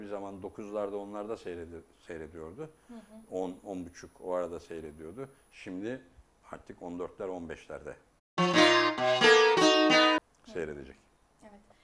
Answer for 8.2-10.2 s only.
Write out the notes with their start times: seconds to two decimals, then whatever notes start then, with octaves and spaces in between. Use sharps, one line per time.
8.38 F3
8.53 A#2 D#4 F4
8.98 B2
9.21 A#3 B3 A4
9.57 D#4 F#4
9.90 B3 D#4